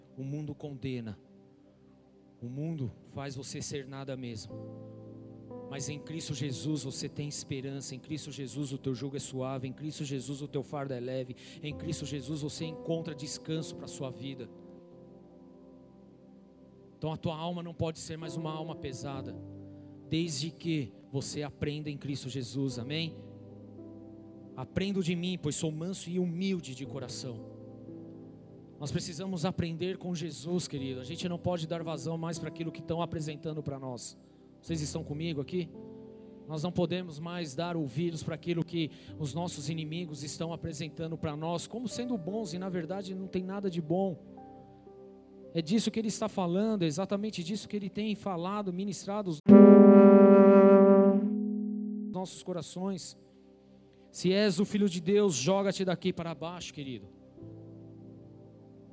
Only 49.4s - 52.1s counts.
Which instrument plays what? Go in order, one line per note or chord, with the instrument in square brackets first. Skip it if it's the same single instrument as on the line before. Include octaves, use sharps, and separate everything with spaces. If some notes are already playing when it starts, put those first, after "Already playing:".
[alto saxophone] G3 [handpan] G#3 B3